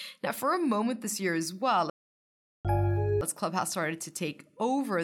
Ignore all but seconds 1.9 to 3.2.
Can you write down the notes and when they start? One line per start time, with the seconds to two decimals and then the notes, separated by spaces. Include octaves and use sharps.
2.65 G1 F4 D5 G#5
2.96 G#4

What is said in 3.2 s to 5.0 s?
as Clubhouse started to take over